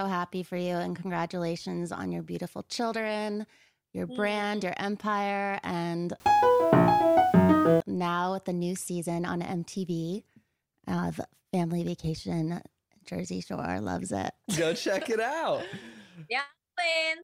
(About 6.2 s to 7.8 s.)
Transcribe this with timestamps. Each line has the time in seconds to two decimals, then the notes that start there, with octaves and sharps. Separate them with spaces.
6.26 G#5
6.42 B4
6.60 E4
6.73 A#1
6.88 G#5
7.00 E4
7.17 F#5
7.34 F#2
7.49 D#4
7.65 E3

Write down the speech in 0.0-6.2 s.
happy for you and congratulations on your beautiful children, your Mm. brand, your empire, and